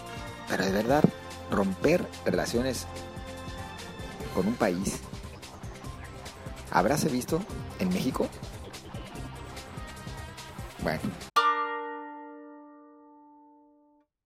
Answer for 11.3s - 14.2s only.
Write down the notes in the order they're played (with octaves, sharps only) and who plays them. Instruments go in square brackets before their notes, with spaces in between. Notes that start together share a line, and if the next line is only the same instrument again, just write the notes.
[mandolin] D4 A#4 D6